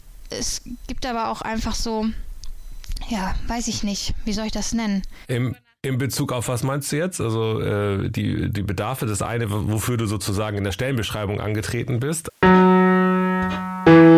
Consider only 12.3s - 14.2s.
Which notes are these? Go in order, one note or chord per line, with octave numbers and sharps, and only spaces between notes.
F#3
E3